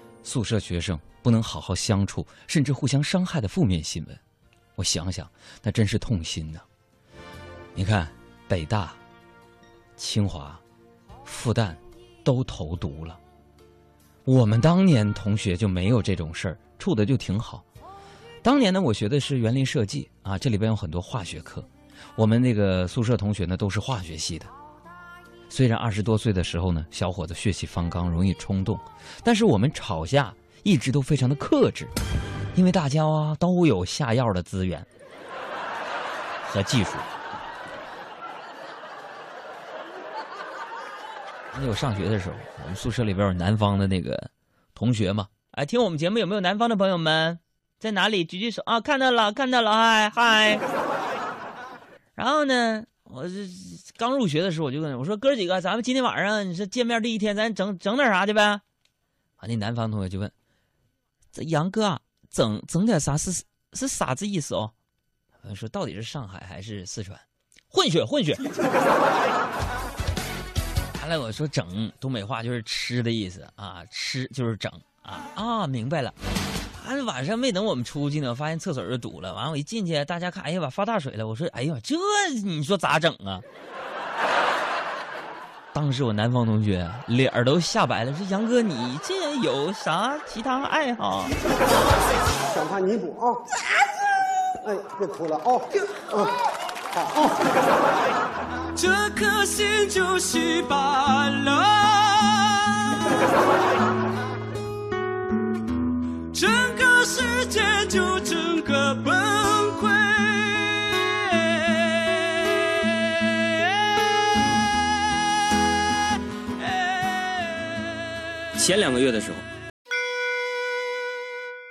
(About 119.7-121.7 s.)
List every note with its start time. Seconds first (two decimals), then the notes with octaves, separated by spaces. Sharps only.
119.91 B4 F#6 C7 D7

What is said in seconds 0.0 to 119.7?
宿舍学生不能好好相处，甚至互相伤害的负面新闻。我想想，那真是痛心呐。你看，北大、清华、复旦都投毒了。我们当年同学就没有这种事儿，处的就挺好。当年呢，我学的是园林设计啊，这里边有很多化学课。我们那个宿舍同学呢，都是化学系的。虽然二十多岁的时候呢，小伙子血气方刚，容易冲动，但是我们吵架一直都非常的克制，因为大家啊都有下药的资源和技术。那我上学的时候，我们宿舍里边有南方的那个同学嘛，哎，听我们节目有没有南方的朋友们？在哪里？举举手啊！看到了，看到了，嗨嗨。然后呢，我这刚入学的时候，我就问我说：“哥几个，咱们今天晚上你说见面第一天，咱整整点啥去呗？”啊，那南方同学就问：“这杨哥啊，整整点啥是是啥子意思哦？”说：“到底是上海还是四川？混血混血。”完了，我说“整”东北话就是吃的意思啊，吃就是整啊啊，明白了。完了晚上没等我们出去呢，发现厕所就堵了。完了我一进去，大家看，哎呀，把发大水了。我说，哎呀，这你说咋整啊？当时我南方同学脸儿都吓白了，说：“杨哥，你这有啥其他爱好？”想看弥补啊！哎，别哭了啊！嗯，好啊。这颗心就稀巴前两个月的时候，